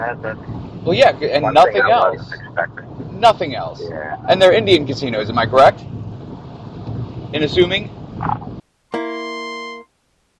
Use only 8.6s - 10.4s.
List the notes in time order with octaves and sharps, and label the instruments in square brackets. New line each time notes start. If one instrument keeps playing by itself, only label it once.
[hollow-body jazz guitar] A#3 E4 [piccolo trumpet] C6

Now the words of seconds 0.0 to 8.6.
That, that's Well, yeah, and nothing else. Nothing else. Yeah. And they're Indian casinos, am I correct? In assuming?